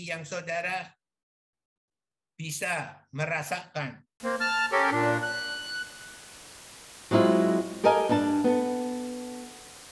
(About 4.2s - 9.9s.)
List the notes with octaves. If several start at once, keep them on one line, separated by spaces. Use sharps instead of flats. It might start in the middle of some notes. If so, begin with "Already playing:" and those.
A#3 C4
A5 F6
C#4 G4 A4 A#4
A#2 D4
F#6
F#3 G#3 C4 E4 F4
G4 A4 A#4 D#5 F5 G#5
G2 G3 D4 A5
B3 A4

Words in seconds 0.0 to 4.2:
yang saudara bisa merasakan,